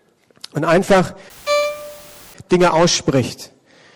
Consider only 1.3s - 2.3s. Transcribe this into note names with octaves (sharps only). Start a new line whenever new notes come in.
D5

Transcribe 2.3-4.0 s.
Dinge ausspricht.